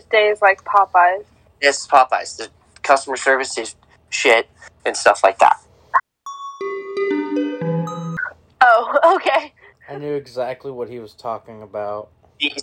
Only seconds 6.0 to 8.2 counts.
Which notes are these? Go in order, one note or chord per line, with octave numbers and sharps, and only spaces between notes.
C#6
G4
G4
D4
B4
E3
D#6